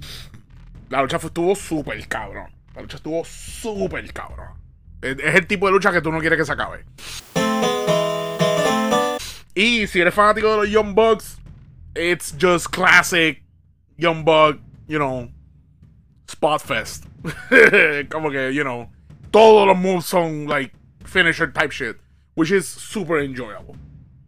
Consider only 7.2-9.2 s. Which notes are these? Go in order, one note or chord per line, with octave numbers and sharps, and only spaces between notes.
A3 C4
G#3 B3
E3 G#3
E3 G#3
D4
A3 C4
B3 D4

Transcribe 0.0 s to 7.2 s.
La lucha estuvo súper cabrón. La lucha estuvo súper cabrón. Es, el tipo de lucha que tú no quieres que se acabe.